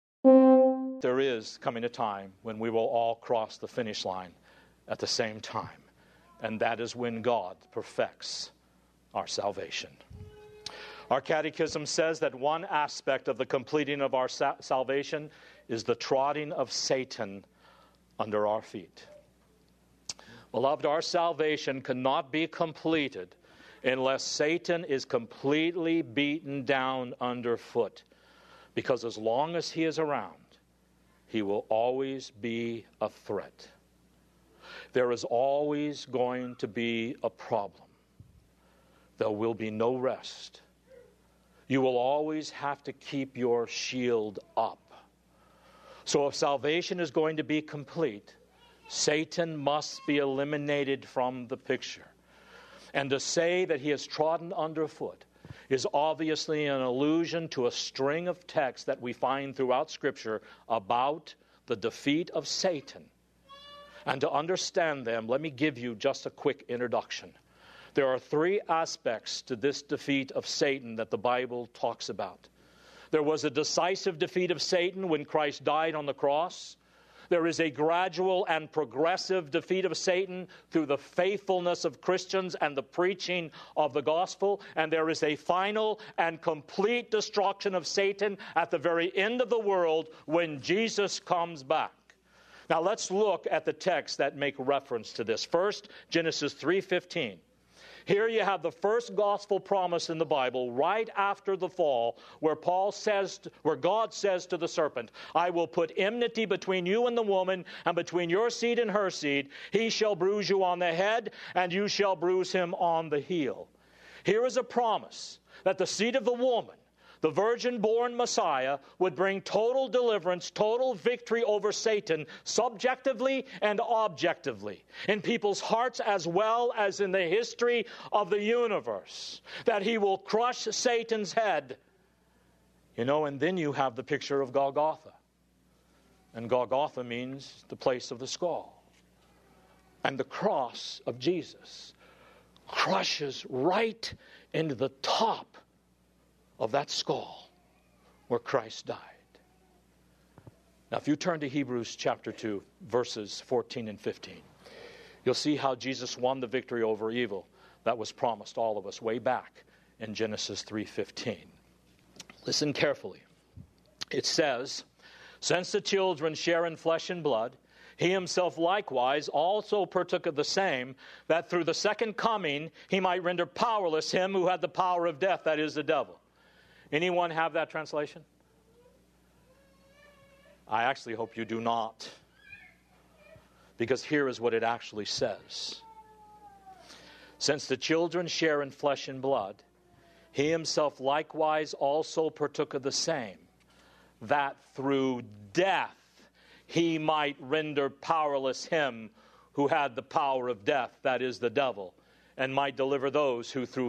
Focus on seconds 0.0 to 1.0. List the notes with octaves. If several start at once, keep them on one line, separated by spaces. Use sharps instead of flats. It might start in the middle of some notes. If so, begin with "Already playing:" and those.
C4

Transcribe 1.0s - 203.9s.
there is coming a time when we will all cross the finish line at the same time, and that is when God perfects our salvation. Our catechism says that one aspect of the completing of our sa- salvation is the trotting of Satan under our feet. Beloved, our salvation cannot be completed unless Satan is completely beaten down underfoot. Because as long as he is around, he will always be a threat. There is always going to be a problem. There will be no rest. You will always have to keep your shield up. So, if salvation is going to be complete, Satan must be eliminated from the picture. And to say that he is trodden underfoot is obviously an allusion to a string of texts that we find throughout Scripture about the defeat of Satan. And to understand them, let me give you just a quick introduction. There are three aspects to this defeat of Satan that the Bible talks about. There was a decisive defeat of Satan when Christ died on the cross. There is a gradual and progressive defeat of Satan through the faithfulness of Christians and the preaching of the gospel. And there is a final and complete destruction of Satan at the very end of the world when Jesus comes back. Now let's look at the texts that make reference to this. First, Genesis 3:15. Here you have the first gospel promise in the Bible right after the fall where Paul says where God says to the serpent, I will put enmity between you and the woman and between your seed and her seed. He shall bruise you on the head and you shall bruise him on the heel. Here is a promise that the seed of the woman the virgin born Messiah would bring total deliverance, total victory over Satan, subjectively and objectively, in people's hearts as well as in the history of the universe. That he will crush Satan's head. You know, and then you have the picture of Golgotha. And Golgotha means the place of the skull. And the cross of Jesus crushes right into the top of that skull where Christ died. Now, if you turn to Hebrews chapter 2, verses 14 and 15, you'll see how Jesus won the victory over evil that was promised all of us way back in Genesis 3:15. Listen carefully. It says, "Since the children share in flesh and blood, he himself likewise also partook of the same, that through the second coming he might render powerless him who had the power of death, that is the devil." Anyone have that translation? I actually hope you do not. Because here is what it actually says Since the children share in flesh and blood, he himself likewise also partook of the same, that through death he might render powerless him who had the power of death, that is, the devil and might deliver those who, through